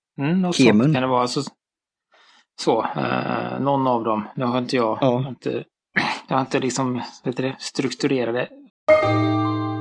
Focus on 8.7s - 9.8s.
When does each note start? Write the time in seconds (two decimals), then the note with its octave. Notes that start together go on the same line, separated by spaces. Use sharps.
8.88 D#4 E4 D#5 C7
9.02 A2 G4 C#7
9.45 C6